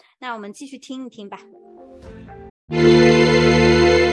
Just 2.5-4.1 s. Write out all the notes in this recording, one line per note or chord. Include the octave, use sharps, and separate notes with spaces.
D#2 F4 A4 B4 C7